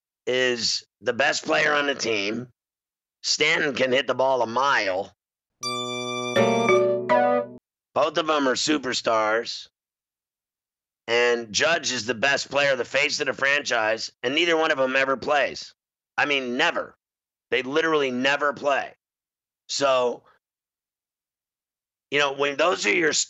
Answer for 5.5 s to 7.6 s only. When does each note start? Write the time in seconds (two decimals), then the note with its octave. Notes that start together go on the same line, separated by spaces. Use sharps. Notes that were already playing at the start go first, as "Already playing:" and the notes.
5.63 B2 D6
6.36 B2 G3 A3 A#3 C#5
6.69 F#4 D5
7.09 B3 D5 D#5